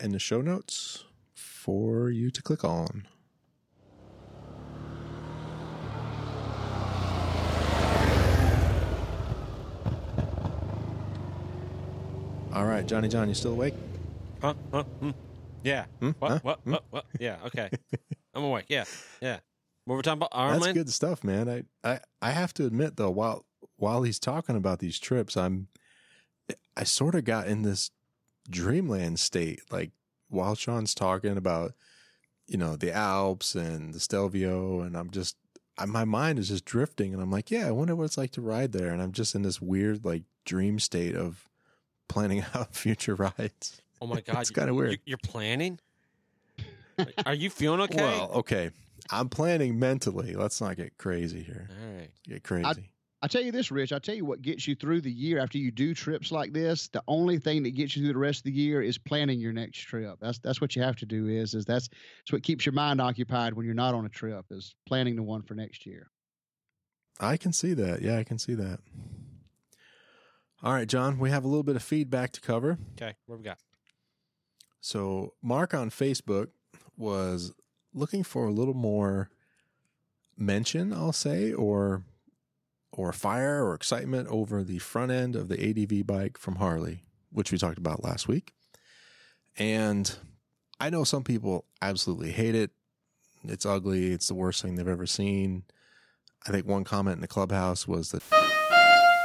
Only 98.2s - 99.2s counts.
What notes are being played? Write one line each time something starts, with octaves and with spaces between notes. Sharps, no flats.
D#5
F5